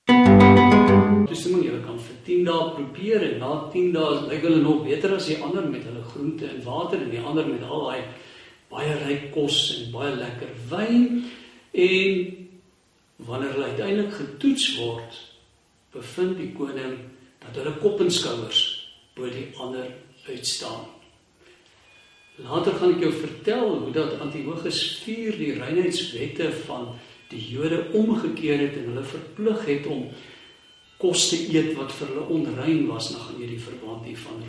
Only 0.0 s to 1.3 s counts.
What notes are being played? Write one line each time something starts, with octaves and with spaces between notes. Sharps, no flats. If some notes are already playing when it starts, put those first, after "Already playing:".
B3
G2
B3
B3
G#3
G2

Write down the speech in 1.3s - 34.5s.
toestemming, julle kan vir 10 dae probeer en na 10 dae lyk hulle nog beter as die ander met hulle groente en water en die ander met al daai baie ryk kos en baie lekker wyn en wanneer hulle uiteindelik getoets word, bevind die koning dat hulle kop en skouers bo die ander uitstaan. Later gaan ek jou vertel hoe dat Antiochus 4 die reinheidswette van die Jode omgekeer het en hulle verplig het om kos te eet wat vir hulle onrein was, dan gaan jy die verband hiervan